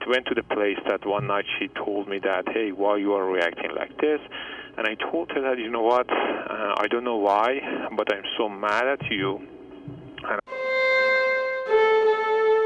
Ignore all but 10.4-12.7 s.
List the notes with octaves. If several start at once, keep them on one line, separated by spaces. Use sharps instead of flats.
C5
A4
A4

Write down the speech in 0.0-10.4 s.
went to the place that one night she told me that, hey, why you are reacting like this? And I told her that, you know what, uh, I don't know why, but I'm so mad at you, and